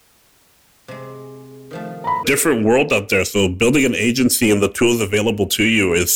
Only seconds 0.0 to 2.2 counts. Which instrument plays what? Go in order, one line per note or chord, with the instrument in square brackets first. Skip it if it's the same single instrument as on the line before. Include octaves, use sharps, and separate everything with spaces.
[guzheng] C3 G#3
D#3 F3 A3
[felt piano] A#5 B5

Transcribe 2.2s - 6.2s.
different world out there. So building an agency and the tools available to you is